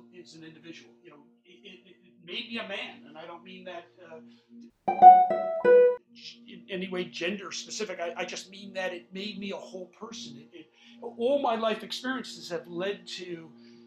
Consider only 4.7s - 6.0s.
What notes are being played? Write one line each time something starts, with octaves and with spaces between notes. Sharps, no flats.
G5
F#5
E5
B4